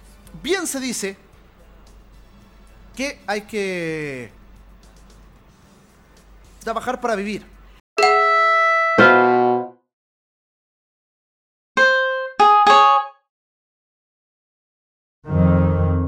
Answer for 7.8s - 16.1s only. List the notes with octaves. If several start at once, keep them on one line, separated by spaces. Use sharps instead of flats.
G#4 E5 F#5
B2 F4 B4 C5
C5
G#4
G#4 C#5
F2 D#3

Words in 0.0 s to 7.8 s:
bien se dice que hay que trabajar para vivir